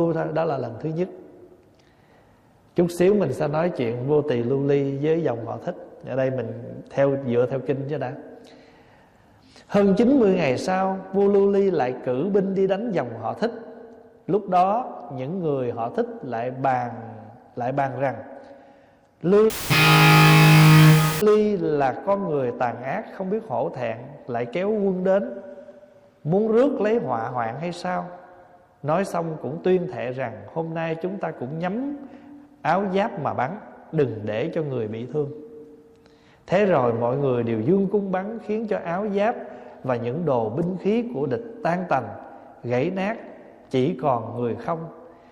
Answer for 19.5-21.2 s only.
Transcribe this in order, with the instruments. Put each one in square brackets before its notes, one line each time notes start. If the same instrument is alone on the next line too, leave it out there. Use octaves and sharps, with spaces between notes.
[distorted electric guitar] D#3 G#4